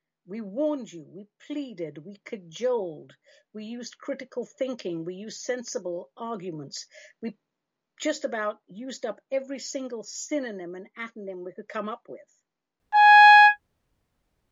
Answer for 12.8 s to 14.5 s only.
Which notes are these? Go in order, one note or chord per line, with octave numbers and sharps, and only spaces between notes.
G#5